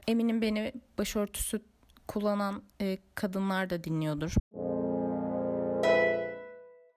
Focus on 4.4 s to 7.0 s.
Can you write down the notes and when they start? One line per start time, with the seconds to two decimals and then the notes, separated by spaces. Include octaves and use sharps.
4.54 A#1 F2 G#3
5.83 B4 E5